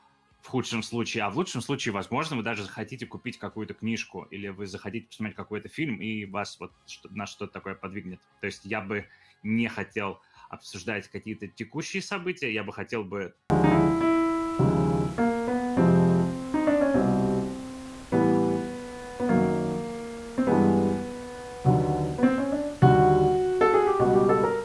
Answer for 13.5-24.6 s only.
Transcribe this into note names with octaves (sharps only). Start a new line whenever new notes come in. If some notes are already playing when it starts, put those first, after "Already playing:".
Already playing: D#2 D3 F3 G#3
D#4
E4
E4
D#2 C#3 F3 G#3
A#3
B3
F2 C3 F3 G#3 C4
D#4
D4
C#4
C2 B2 G3 C4
A2 E3 G3 B3
B3
F#2 D#3 F#3 A#3
C4
G2 E3 G#3 B3
D#2 D3 F#3
B3
C4
C#4
D4
D#2 D3 G3 F#4
A4
G#4
G4
C#2 B2 G3 F#4
G4
A4
A#4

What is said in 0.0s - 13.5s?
в худшем случае, а в лучшем случае, возможно, вы даже захотите купить какую-то книжку, или вы захотите посмотреть какой-то фильм, и вас вот на что-то такое подвигнет. То есть я бы не хотел обсуждать какие-то текущие события, я бы хотел бы,